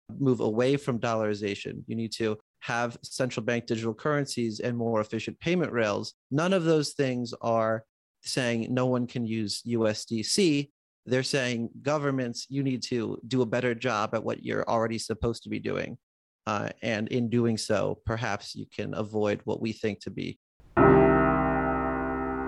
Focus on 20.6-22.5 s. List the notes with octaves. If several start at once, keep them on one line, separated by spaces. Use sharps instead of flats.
C2 C3 D#3